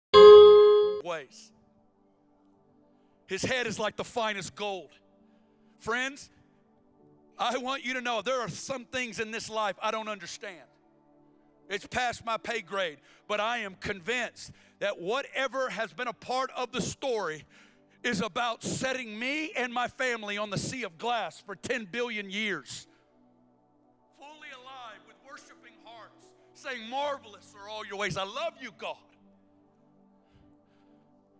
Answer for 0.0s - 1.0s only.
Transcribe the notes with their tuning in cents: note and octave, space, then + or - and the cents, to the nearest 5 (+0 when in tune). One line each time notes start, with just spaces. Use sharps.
G#4 +10 C5 +15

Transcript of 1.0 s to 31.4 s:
ways. His head is like the finest gold. Friends, I want you to know there are some things in this life I don't understand. It's past my pay grade, but I am convinced that whatever has been a part of the story is about setting me and my family on the sea of glass for 10 billion years. Fully alive with worshiping hearts, saying, Marvelous are all your ways. I love you, God.